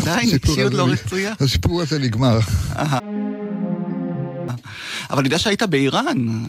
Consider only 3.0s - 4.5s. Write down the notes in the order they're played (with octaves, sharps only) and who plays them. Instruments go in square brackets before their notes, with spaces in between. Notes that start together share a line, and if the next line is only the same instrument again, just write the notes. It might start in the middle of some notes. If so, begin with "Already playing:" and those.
Already playing: [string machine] G#3
[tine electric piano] C4
[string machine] F3 [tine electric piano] G3
[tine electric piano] E3
C4
C#3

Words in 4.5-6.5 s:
אבל אני יודע שהיית באיראן,